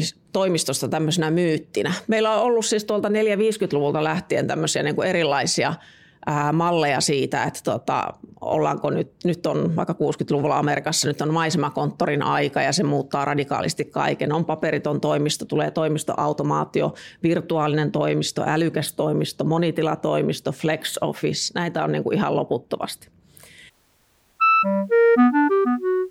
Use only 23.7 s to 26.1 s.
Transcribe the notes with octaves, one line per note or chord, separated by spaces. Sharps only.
E6
G3
A#4
B3
D4
G4
B3
F#4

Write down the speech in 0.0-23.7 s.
toimistosta tämmöisenä myyttinä. Meillä on ollut siis tuolta 450-luvulta lähtien tämmöisiä niin kuin erilaisia malleja siitä, että tota, ollaanko nyt, nyt on vaikka 60-luvulla Amerikassa, nyt on maisemakonttorin aika ja se muuttaa radikaalisti kaiken. On paperiton toimisto, tulee toimistoautomaatio, virtuaalinen toimisto, älykäs toimisto, monitilatoimisto, flex office. Näitä on niin kuin ihan loputtomasti.